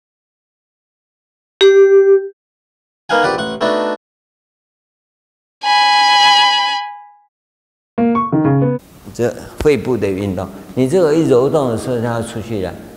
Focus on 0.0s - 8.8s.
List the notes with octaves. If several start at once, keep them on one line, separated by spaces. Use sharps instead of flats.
G4
A#3 B3 D#4 F5 F#5 G#5
A#1 G4 B4 D5 F#5
A1 F#5 C#6
A3 B3 D4 D#4 F#4
G#5 B5
A#3
C#6
D#3
C#3
B3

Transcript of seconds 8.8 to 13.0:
这肺部的运动。你这个一揉动的时候，它要出去了，